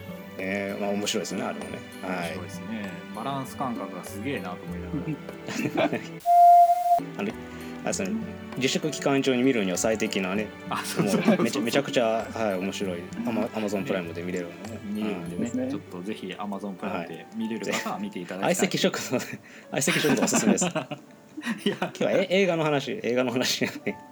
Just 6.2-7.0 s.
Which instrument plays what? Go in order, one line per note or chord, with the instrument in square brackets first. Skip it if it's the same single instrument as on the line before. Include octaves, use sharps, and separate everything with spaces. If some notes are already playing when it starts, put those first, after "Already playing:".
[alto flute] F5